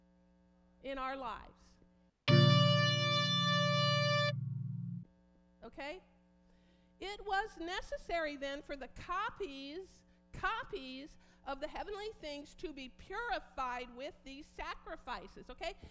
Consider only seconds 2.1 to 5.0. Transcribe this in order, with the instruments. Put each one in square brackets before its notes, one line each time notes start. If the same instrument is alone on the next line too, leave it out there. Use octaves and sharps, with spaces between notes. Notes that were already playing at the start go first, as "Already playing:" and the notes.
[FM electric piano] A#2 C#3 F3 [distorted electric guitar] D5